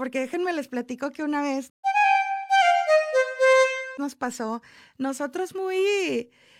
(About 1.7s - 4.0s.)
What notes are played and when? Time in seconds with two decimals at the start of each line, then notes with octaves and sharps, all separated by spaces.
1.85 G5
1.94 G#5
2.04 G5
2.50 G5
2.62 F5
2.87 D#5
3.13 C5
3.39 C5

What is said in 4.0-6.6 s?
nos pasó, nosotros muy,